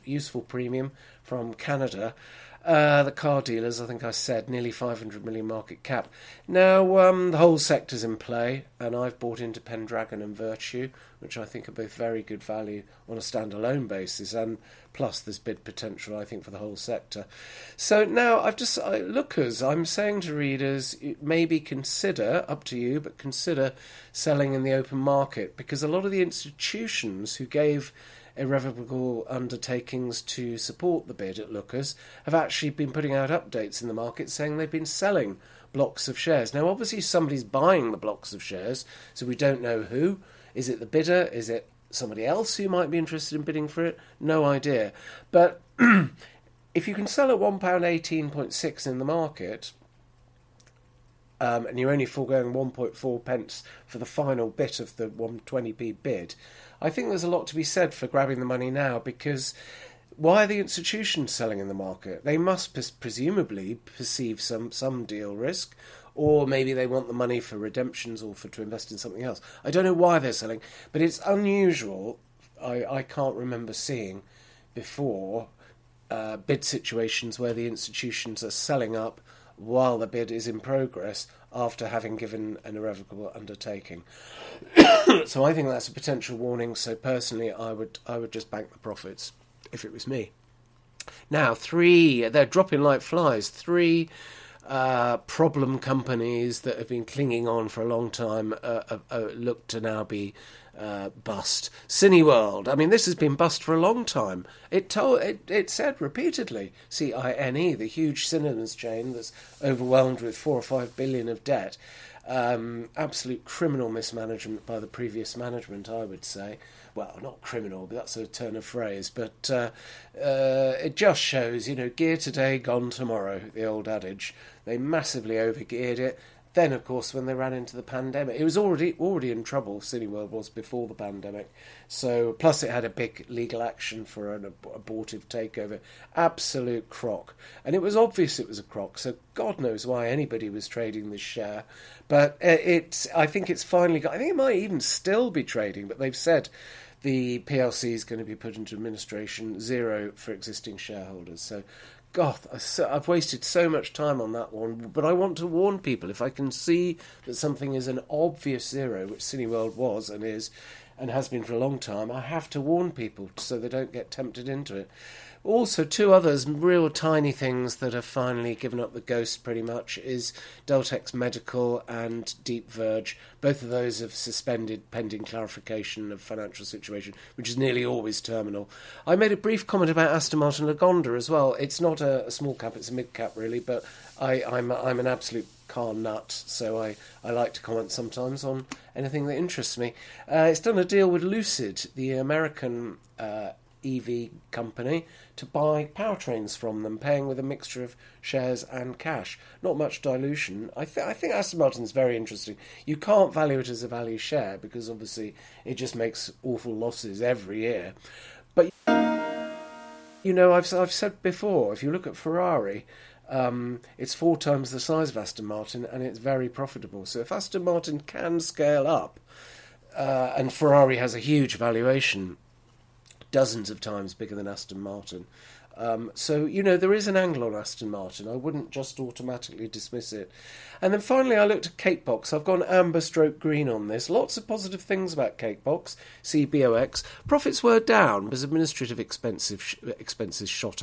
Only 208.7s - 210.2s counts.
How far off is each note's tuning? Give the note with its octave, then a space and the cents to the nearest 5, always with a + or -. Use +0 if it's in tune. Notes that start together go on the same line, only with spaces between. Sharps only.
A#3 +0 D#4 +10 F5 +5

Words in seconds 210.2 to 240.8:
you know, I've, I've said before, if you look at Ferrari, um, it's four times the size of Aston Martin and it's very profitable. So if Aston Martin can scale up, uh, and Ferrari has a huge valuation, dozens of times bigger than Aston Martin. Um, so, you know, there is an angle on Aston Martin. I wouldn't just automatically dismiss it. And then finally, I looked at Cakebox. I've gone amber stroke green on this. Lots of positive things about Cakebox, CBOX. Profits were down because administrative expenses shot